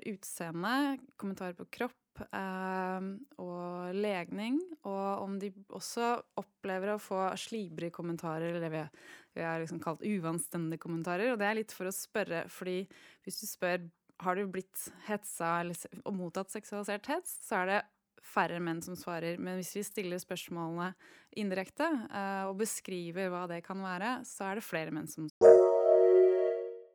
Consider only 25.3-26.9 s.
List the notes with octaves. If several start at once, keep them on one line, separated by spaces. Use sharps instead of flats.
F#4 A#4 C#5 D#5 E5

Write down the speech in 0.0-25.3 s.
utseende, kommentarer på kropp og legning. Og om de også opplever å få slibrige kommentarer, eller det vi har liksom kalt uanstendige kommentarer. Og det er litt for å spørre, fordi hvis du spør har du blitt hetsa og mottatt seksualisert hets, så er det færre menn som svarer. Men hvis vi stiller spørsmålene indirekte uh, og beskriver hva det kan være, så er det flere menn som